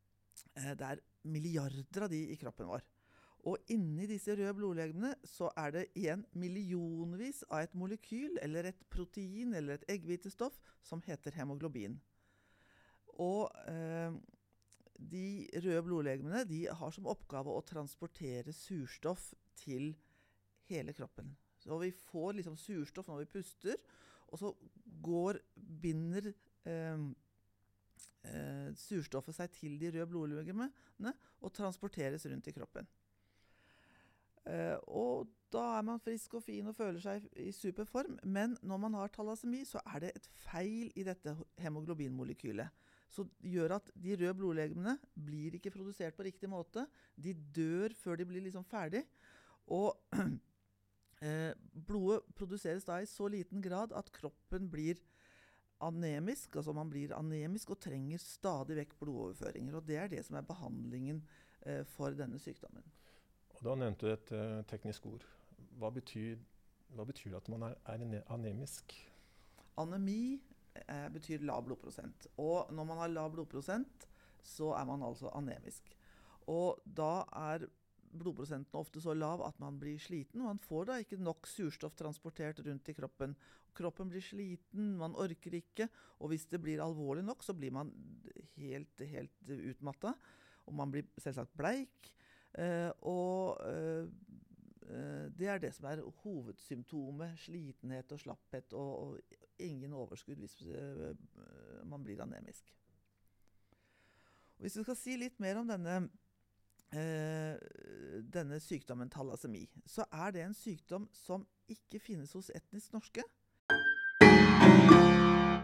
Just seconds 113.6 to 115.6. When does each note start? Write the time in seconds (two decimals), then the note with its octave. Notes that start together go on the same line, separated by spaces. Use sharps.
113.70 G6
114.21 D2 G#2 F#3 G#4 B6 D7
114.60 G#2 C3 E3 F#3 G3
114.88 C#2 F3 D6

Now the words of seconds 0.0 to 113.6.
eh, Det er milliarder av de i kroppen vår. Og inni disse røde blodlegemene så er det igjen millionvis av et molekyl eller et protein eller et eggehvitestoff som heter hemoglobin. Og eh, de røde blodlegemene de har som oppgave å transportere surstoff til hele kroppen. Så vi får liksom surstoff når vi puster, og så går, binder eh, eh, surstoffet seg til de røde blodlegemene og transporteres rundt i kroppen. Eh, og da er man frisk og fin og føler seg i super form. Men når man har thalassemi, så er det et feil i dette hemoglobinmolekylet. Det gjør at de røde blodlegemene blir ikke produsert på riktig måte. De dør før de blir liksom ferdig. Og eh, blodet produseres da i så liten grad at kroppen blir anemisk. Altså man blir anemisk og trenger stadig vekk blodoverføringer. Og det er det som er behandlingen eh, for denne sykdommen. Og Da nevnte du et uh, teknisk ord. Hva betyr, hva betyr, det at man er, er anemisk? Anemi eh, betyr lav blodprosent. Og når man har lav blodprosent, så er man altså anemisk. Og da er blodprosenten ofte så lav at man blir sliten. Man får da ikke nok surstoff transportert rundt i kroppen. Kroppen blir sliten, man orker ikke. Og hvis det blir alvorlig nok, så blir man helt, helt utmatta. og man blir selvsagt bleik. Eh, og eh, eh, det er det som er hovedsymptomet. Slitenhet og slapphet og, og ingen overskudd hvis eh, man blir anemisk. Hvis vi skal si litt mer om denne, denne sykdommen thalassemi, så er det en sykdom som ikke finnes hos etnisk norske.